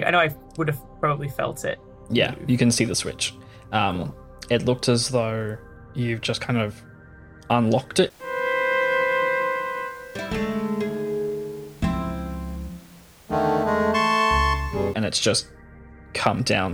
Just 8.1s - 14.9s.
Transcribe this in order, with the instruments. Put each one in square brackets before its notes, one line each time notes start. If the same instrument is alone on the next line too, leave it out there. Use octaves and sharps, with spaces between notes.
[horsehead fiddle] B4 C5
[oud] G3 E4
[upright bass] D3 [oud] G#3 A3
[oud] D#2 G#4
[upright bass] C#2 F3 [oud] C4 E4
[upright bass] E2 [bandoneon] D3 D#3 [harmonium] A3
[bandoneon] G#3
A5 C6 C#6
[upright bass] C#2
[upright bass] F#2 A#3 [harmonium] B2 G3 G#4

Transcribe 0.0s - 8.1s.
I know I would have probably felt it. Yeah, you can see the switch. Um, it looked as though you've just kind of unlocked it